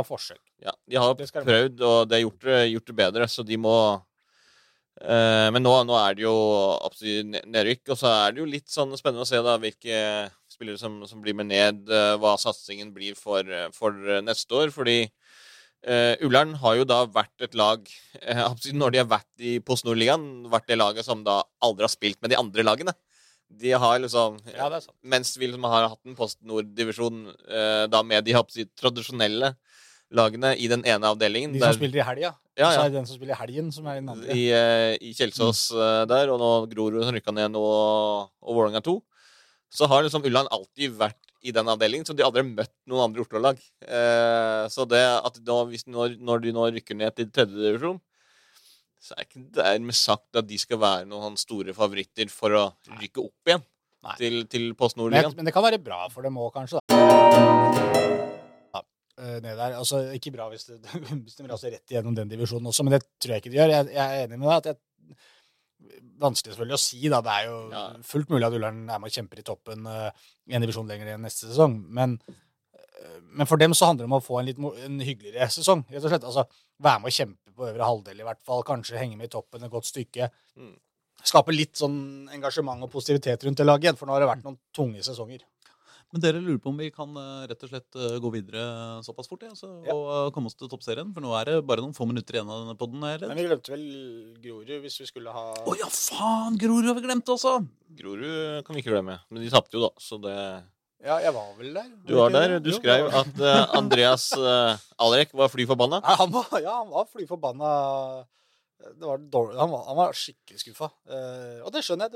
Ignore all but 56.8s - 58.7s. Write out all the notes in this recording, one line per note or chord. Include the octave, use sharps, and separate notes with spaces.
A#2 G3 B3 D#4 D#5 G5
G5 A#5
A#2 G3 B3 D#4
G#2 D#3 G#3 B3
E5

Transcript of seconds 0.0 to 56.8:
forsøk. Ja, de har Det de prøvd, og det har gjort gjort det bedre, så de må eh, Men nå, nå er det jo absolutt nedrykk, og så er det jo litt sånn spennende å se da hvilke spillere som, som blir med ned, eh, hva satsingen blir for, eh, for eh, neste år. Fordi eh, Ullern har jo da vært et lag uh, Når de har vært i Post Nord-ligaen, vært det laget som da aldri har spilt med de andre lagene. De har liksom Ja, det er sant. mens vi liksom har hatt en Post Nord-divisjon uh, da med de håper tradisjonelle lagene i den ene avdelingen. De der- som spiller i helga. Ja, ja. så er det den som spiller i helgen, som er i den andre. i, eh, i Kjelsås eh, der, og nå Grorud som rykka ned nå, og Vålerenga 2. Så har liksom Ulland alltid vært i den avdelingen, så de aldri har møtt noen andre Oslo-lag. Eh, så det at da, hvis, når, når de nå rykker ned til tredje divisjon, så er ikke dermed sagt at de skal være noen store favoritter for å rykke opp igjen Nei. til, til Post Nord-ligaen. men det kan være bra for dem òg, kanskje.